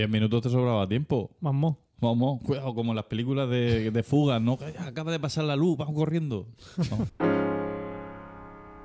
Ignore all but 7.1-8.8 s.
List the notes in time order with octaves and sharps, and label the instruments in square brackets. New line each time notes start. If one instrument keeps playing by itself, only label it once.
[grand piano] G#2 F3 G#3 C#4